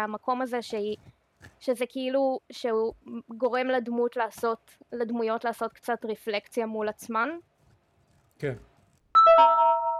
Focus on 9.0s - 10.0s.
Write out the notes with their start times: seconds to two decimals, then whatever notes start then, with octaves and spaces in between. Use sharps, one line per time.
9.15 E6
9.27 E5
9.38 A#5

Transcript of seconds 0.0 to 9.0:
המקום הזה שהיא, שזה כאילו שהוא גורם לדמות לעשות, לדמויות לעשות קצת רפלקציה מול עצמן. כן.